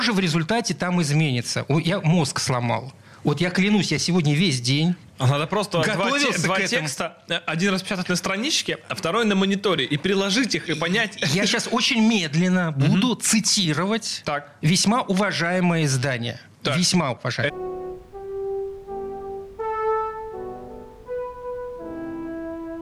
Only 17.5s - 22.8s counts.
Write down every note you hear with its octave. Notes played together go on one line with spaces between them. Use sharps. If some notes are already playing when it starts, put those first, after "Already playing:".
Already playing: E3 G3 C4 F#4
G4
A2 E3 A3 C4 G4
A4
B2 G3 B3 F#4
A4
B4
B4
C3 D#3 A3 C4 E4